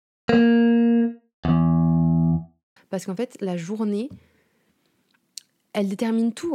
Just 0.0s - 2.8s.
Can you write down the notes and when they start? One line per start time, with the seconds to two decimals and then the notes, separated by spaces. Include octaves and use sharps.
0.29 A#3
1.45 E2